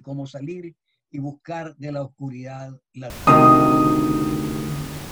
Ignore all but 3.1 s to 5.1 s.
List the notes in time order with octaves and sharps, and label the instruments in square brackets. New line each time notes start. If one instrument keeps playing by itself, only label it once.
[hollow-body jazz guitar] D2 C3 D#3 [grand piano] D#6